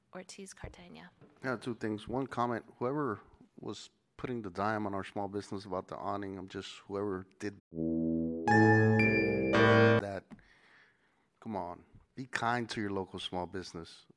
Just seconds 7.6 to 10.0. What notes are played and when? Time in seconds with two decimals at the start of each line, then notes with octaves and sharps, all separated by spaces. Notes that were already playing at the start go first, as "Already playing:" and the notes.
7.74 E2
8.48 A2 G#5 A6
8.99 C2 D7
9.53 A2 A#4 D5